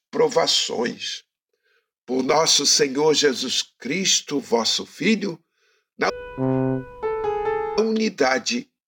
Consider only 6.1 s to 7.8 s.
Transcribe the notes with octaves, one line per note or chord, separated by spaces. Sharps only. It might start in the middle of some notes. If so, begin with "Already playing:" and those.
Already playing: B4
C3
A4
G#4
A4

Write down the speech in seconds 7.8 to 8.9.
unidade